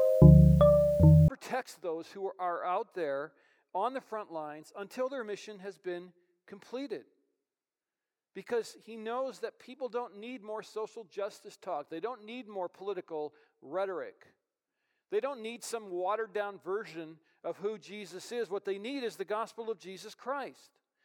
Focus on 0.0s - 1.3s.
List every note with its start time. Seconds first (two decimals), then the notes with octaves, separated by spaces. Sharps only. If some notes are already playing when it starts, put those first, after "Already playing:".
Already playing: C5 D#5
0.22 D2 D3 F3
0.61 D5
1.00 F2 D#3